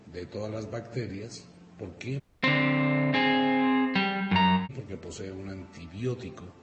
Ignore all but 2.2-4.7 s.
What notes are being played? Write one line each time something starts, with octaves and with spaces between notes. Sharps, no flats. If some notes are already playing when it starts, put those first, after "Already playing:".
D3 C4
C4 G#4
G3
F#2 A#5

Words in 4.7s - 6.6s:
Porque posee un antibiótico